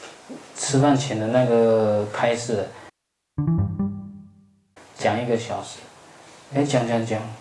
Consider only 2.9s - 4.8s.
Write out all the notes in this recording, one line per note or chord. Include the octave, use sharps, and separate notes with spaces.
D3
E3
G2 G3
G3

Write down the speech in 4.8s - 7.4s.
讲一个小时，哎，讲讲讲。